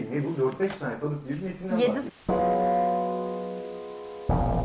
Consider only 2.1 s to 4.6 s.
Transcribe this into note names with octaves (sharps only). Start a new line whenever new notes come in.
F#3 G#3 B3 F4
E1 A#1 C#3